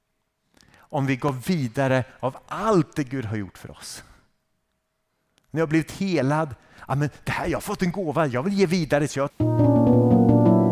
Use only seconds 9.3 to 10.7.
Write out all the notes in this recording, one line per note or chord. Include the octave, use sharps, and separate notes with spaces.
A#2 D#4
A#2 D4
C#4
A#3
B3
A#2
F#3 A#3
A#2 D4
F#3 E4